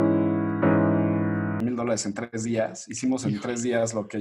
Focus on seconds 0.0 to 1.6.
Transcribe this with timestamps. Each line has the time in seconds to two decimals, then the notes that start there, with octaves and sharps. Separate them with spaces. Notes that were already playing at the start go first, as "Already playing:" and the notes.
Already playing: G#2 E3 G#3 C#4 E4
0.62 G#2 E3 G#3 C#4 E4